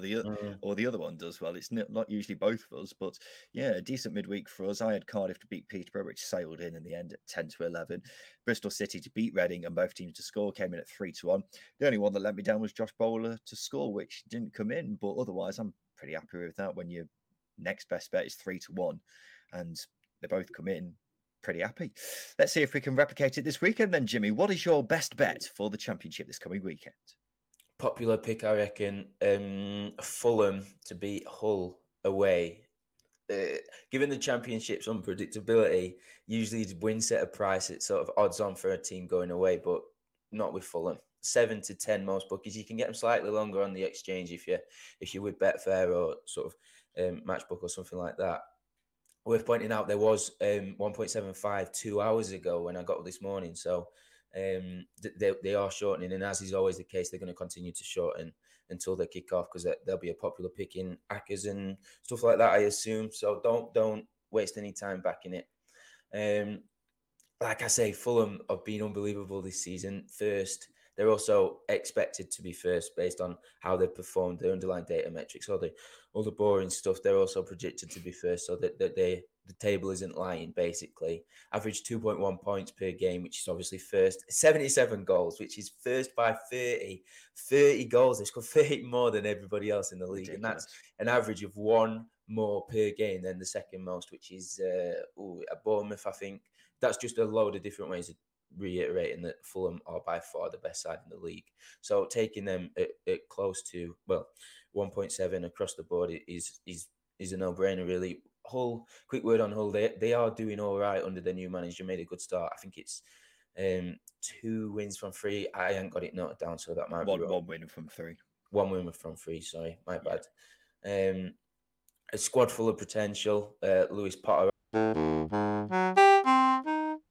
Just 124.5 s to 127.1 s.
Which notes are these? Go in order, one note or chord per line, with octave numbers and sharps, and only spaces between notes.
A2
D#2
G#2
F#3
G4
C4
D#4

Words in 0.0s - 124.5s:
the mm. or the other one does well. It's not usually both of us, but yeah, a decent midweek for us. I had Cardiff to beat Peterborough, which sailed in in the end at ten to eleven. Bristol City to beat Reading, and both teams to score came in at three to one. The only one that let me down was Josh Bowler to score, which didn't come in, but otherwise, I'm pretty happy with that. When your next best bet is three to one, and they both come in pretty happy. Let's see if we can replicate it this weekend then, Jimmy. What is your best bet for the championship this coming weekend? Popular pick, I reckon. Um, Fulham to beat Hull away. Uh, given the championship's unpredictability, usually it's win set a price, it's sort of odds on for a team going away, but not with Fulham. Seven to ten most bookies. You can get them slightly longer on the exchange if you if you're with Betfair or sort of um, Matchbook or something like that worth pointing out there was um, 1.75 two hours ago when I got this morning. So um, they, they are shortening, and as is always the case, they're going to continue to shorten until they kick off because there'll be a popular pick in accas and stuff like that. I assume. So don't don't waste any time backing it. Um, like I say, Fulham have been unbelievable this season. First, they're also expected to be first based on how they've performed, their underlying data metrics, all the all the boring stuff. They're also projected to be first, so that, that they the table isn't lying. Basically, average two point one points per game, which is obviously first. Seventy seven goals, which is first by 30. 30 goals. They scored thirty more than everybody else in the league, Ridiculous. and that's an average of one more per game than the second most, which is uh, ooh, at Bournemouth. I think that's just a load of different ways of reiterating that Fulham are by far the best side in the league. So taking them at, at close to well, 1.7 across the board is is is a no-brainer really. Hull, quick word on Hull. They they are doing all right under their new manager. Made a good start. I think it's um, two wins from three. I haven't got it noted down, so that might one, be wrong. one win from three. One win from three. Sorry, my bad. Um, a squad full of potential. Uh, Lewis Potter,